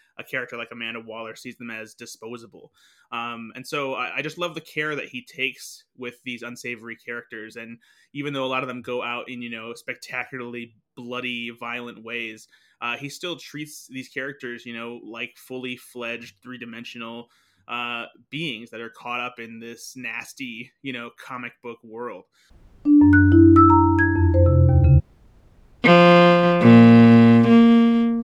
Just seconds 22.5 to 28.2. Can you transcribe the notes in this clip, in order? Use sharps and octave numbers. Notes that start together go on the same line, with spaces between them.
D4
F#2
F#6
E4
E6
A#5
G#6
F2
C5
C3
D#2
C#3
F3
A#2
A#3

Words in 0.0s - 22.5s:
a character like Amanda Waller sees them as disposable. Um, and so I, I just love the care that he takes with these unsavory characters, and even though a lot of them go out in you know spectacularly bloody, violent ways. Uh, he still treats these characters, you know, like fully fledged three dimensional uh, beings that are caught up in this nasty, you know, comic book world.